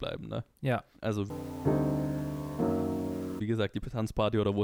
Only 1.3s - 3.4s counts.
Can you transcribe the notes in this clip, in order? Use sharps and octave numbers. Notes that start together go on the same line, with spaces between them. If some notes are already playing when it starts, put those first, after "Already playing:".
Already playing: F1 F2 D3
D2 D3 G3 C4 D#4
F#2 D#3 F#3 A#3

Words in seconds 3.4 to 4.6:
wie gesagt, die Tanzparty oder wo